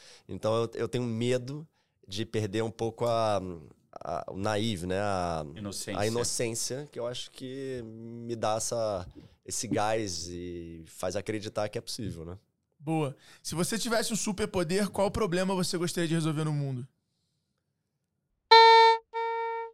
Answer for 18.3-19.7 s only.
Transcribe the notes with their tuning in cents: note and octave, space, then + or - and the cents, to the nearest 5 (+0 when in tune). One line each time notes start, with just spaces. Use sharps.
A#4 -45
A#4 -30